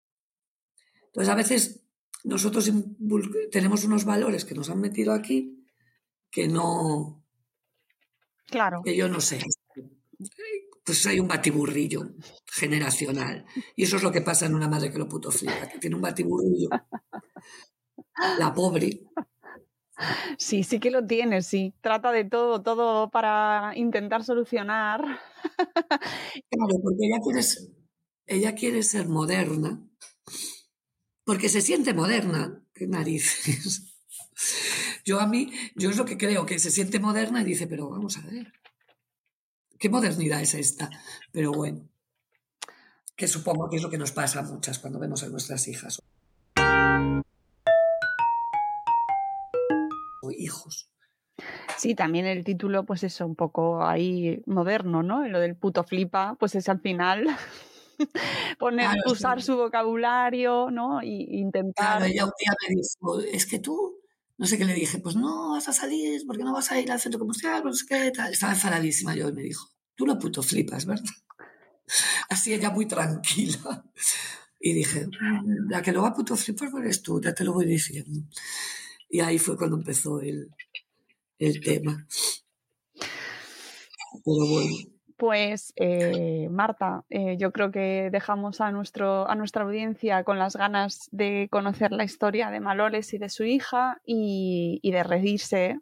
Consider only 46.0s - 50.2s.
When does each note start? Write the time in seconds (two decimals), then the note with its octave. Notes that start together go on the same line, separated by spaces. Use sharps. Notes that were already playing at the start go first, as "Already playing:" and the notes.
46.57 C#2 G4 A#4
47.67 E5
48.02 F#6
48.19 A#5
48.53 G#5
48.87 A#5
49.09 G5
49.54 B4
49.70 D#4
49.91 D#6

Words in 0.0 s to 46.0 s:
Entonces, a veces nosotros tenemos unos valores que nos han metido aquí que no, Claro. que yo no sé. Pues hay un batiburrillo generacional. Y eso es lo que pasa en una madre que lo puto flipa, que tiene un batiburrillo. La pobre. Sí, sí que lo tiene, sí. Trata de todo, todo para intentar solucionar. Claro, porque ella quiere, ser, ella quiere ser moderna, porque se siente moderna. Qué narices. Yo a mí, yo es lo que creo, que se siente moderna y dice, pero vamos a ver, ¿qué modernidad es esta? Pero bueno, que supongo que es lo que nos pasa a muchas cuando vemos a nuestras hijas